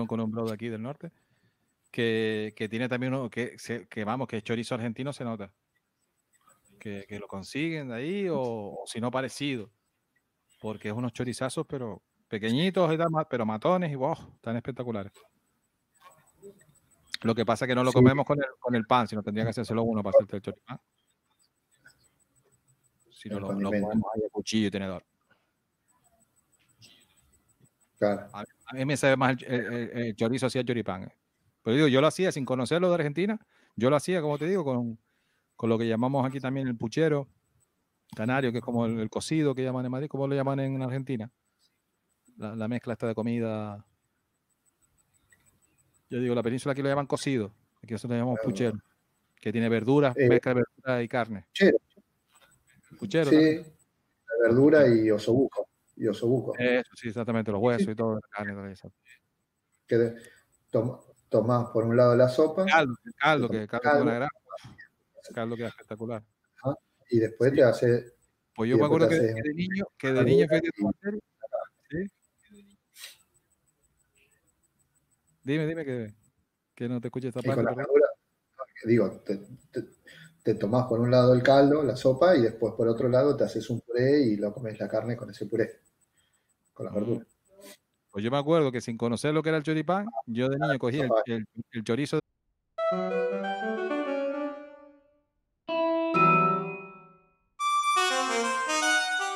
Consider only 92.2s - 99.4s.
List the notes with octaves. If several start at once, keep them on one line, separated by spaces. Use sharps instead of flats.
E5
F#3
B4
G3
G5
A3
F#4
D4
C#4
D4
E4
E2 F#3 G3 E6 D#7
D6
D6
F#4
C4
A#3
C5
D#4
F#5
F#5
G4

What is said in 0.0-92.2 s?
un- con un de aquí del norte, que, que tiene también uno, que, que vamos, que es chorizo argentino se nota. Que, que lo consiguen de ahí o, o si no parecido. Porque es unos chorizazos, pero pequeñitos y tal, pero matones y wow, tan espectaculares. Lo que pasa es que no lo Sí. comemos con el, con el pan, sino tendría que hacérselo uno para hacerte el choripán. Si no lo, lo ahí a cuchillo y tenedor. Claro. A, a mí me sabe más el, el- el- el chorizo choripán. eh. Pero digo, yo lo hacía sin conocerlo de Argentina. Yo lo hacía, como te digo, con, con lo que llamamos aquí también el puchero canario, que es como el, el cocido que llaman en Madrid, como lo llaman en Argentina. La, la mezcla esta de comida. Yo digo, la península aquí lo llaman cocido. Aquí nosotros lo llamamos puchero. Que tiene verduras, Eh, mezcla de verdura y carne. Puchero. Puchero. Sí, también. la verdura y osobuco. Y osobuco. Eso, sí, exactamente, los huesos y todo, la carne, todo eso. Que de- tom- tomás por un lado la sopa Caldo, el caldo, que caldo, Caldo. con la grasa. Caldo que es espectacular. y después te hace Pues yo me acuerdo que, que de niño, que de niño tú, Marcelo, ¿sí? Dime, dime que, que no te escuche esta Y con parte. la digo, te, te, te tomás por un lado el caldo, la sopa, y después por otro lado te haces un puré y lo comes la carne con ese puré, con las Mm. verduras. Pues yo me acuerdo que sin conocer lo que era el choripán, yo de niño cogía el, el- el chorizo